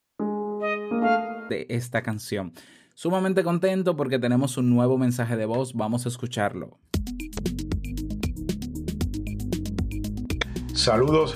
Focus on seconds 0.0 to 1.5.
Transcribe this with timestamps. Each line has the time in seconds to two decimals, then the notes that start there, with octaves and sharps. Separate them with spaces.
0.19 G#3
0.60 D#5
0.91 A#3
1.01 A3 F5